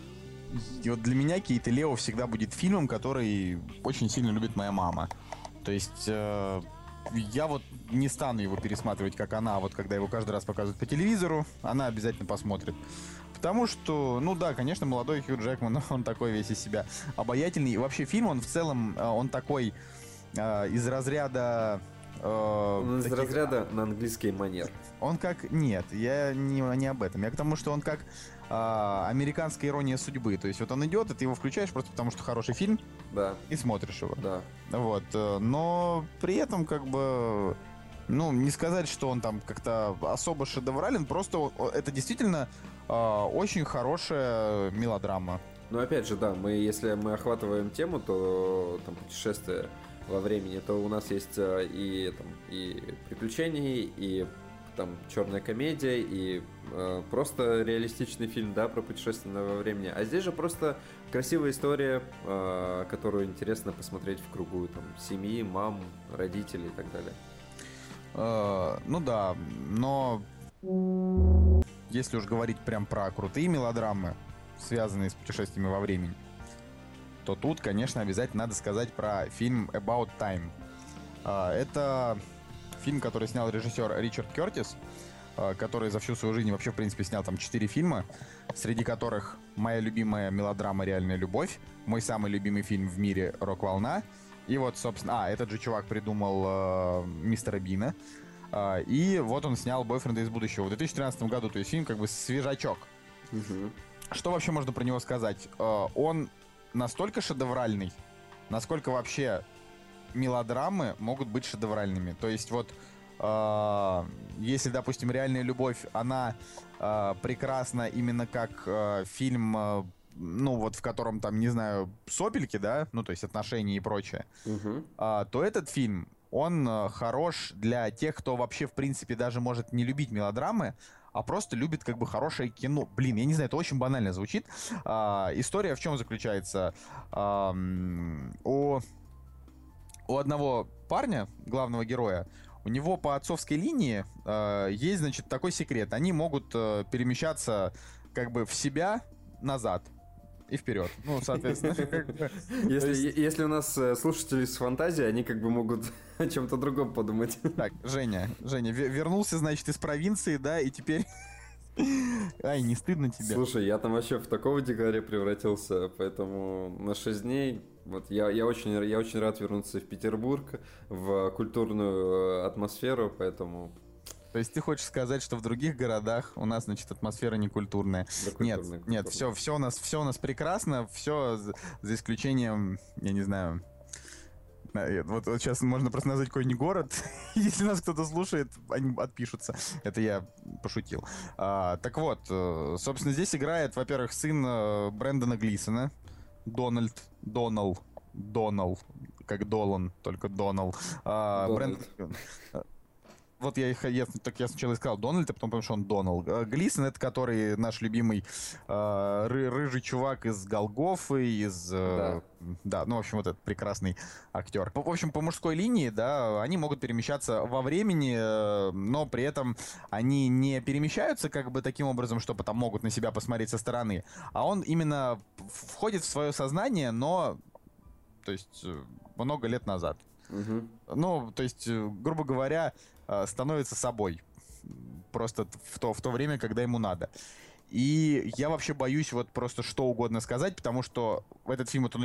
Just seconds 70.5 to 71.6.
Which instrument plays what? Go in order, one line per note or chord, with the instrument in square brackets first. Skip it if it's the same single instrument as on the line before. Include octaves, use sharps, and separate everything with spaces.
[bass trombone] F#3
[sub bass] D#2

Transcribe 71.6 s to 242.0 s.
если уж говорить прям про крутые мелодрамы, связанные с путешествиями во времени, то тут, конечно, обязательно надо сказать про фильм About Time. А, Это фильм, который снял режиссер Ричард Кертис, а, который за всю свою жизнь вообще, в принципе, снял там четыре фильма, среди которых моя любимая мелодрама. «Реальная любовь», мой самый любимый фильм в мире. «Рок-волна», и вот, собственно... А, этот же чувак придумал э, «Мистера Бина», и вот он снял «Бойфренда из будущего» в 2013 году, то есть фильм как бы свежачок. Что вообще можно про него сказать? Э, Он настолько шедевральный, насколько вообще мелодрамы могут быть шедевральными. То есть вот э, если, допустим, «Реальная любовь», она э, прекрасна именно как э, фильм, э, ну вот в котором там, не знаю, сопельки, да, ну то есть отношения и прочее, Мгм. а, то этот фильм, он э, хорош для тех, кто вообще, в принципе, даже может не любить мелодрамы, а просто любит как бы хорошее кино. Блин, я не знаю, это очень банально звучит. А, история в чем заключается? Ам, у, у одного парня, главного героя, у него по отцовской линии э, есть, значит, такой секрет. Они могут э, перемещаться как бы в себя назад и вперед. Ну, соответственно. Если, если у нас э, слушатели с фантазией, они как бы могут о чем-то другом подумать. Так, Женя, Женя, ве- вернулся, значит, из провинции, да, и теперь... Ай, не стыдно тебе? Слушай, я там вообще в такого дикаря превратился, поэтому на 6 дней вот я, я, очень, я очень рад вернуться в Петербург, в культурную э, атмосферу, поэтому... То есть ты хочешь сказать, что в других городах у нас, значит, атмосфера не культурная? Да, Нет, культурная, нет, культурная. все, все у нас, все у нас прекрасно, все за, за исключением, я не знаю. Вот, вот сейчас можно просто назвать какой-нибудь город. Если нас кто-то слушает, они отпишутся. Это я пошутил. А, так вот, э, собственно, здесь играет, во-первых, сын э, Брэндона Глисона, Дональд, Донал, Донал, как Долан, только Донал. А, Дональд. Вот я, их- я, так я сначала и сказал Дональд, а потом понял, что он Донал. Э, Глисон это который наш любимый э, ры- рыжий чувак из Голгофы, из... э, да. ну, в общем, вот этот прекрасный актер. В общем, по мужской линии, да, они могут перемещаться во времени, э, но при этом они не перемещаются как бы таким образом, что там могут на себя посмотреть со стороны, а он именно входит в свое сознание, но, то есть, э, много лет назад. Мгм. Ну, то есть, э, грубо говоря, э, становится собой. Просто в то, в то время, когда ему надо. И я вообще боюсь вот просто что угодно сказать, потому что этот фильм вот он